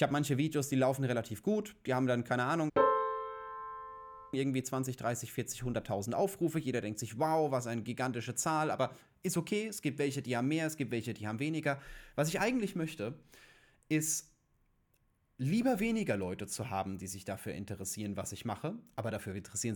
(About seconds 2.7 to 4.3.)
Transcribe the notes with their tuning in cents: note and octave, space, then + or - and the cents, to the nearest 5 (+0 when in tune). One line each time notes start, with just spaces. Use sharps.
A4 +0 C5 +0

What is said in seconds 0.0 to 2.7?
habe manche Videos, die laufen relativ gut. Die haben dann, keine Ahnung,